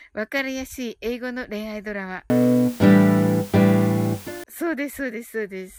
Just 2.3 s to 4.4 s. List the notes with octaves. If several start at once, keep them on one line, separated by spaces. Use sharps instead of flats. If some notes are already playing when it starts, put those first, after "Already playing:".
Already playing: B2 B3 D4 A4
A2 E3 G3 D4 G4
A2 E3 G3 D4 G4
D4 F4